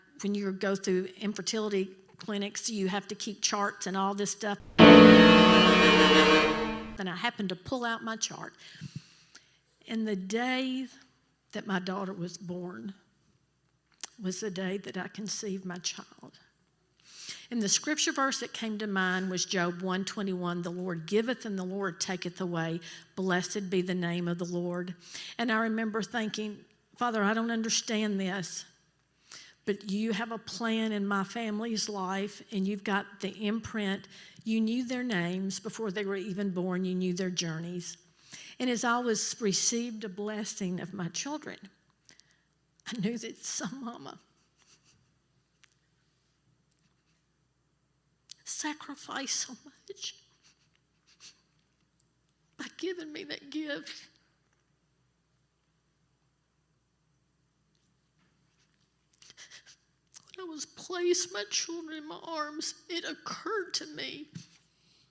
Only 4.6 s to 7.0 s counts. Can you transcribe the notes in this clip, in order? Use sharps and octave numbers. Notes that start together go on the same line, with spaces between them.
A#1 D#3 F#3 A3 B4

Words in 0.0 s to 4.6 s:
when you go through infertility clinics, you have to keep charts and all this stuff,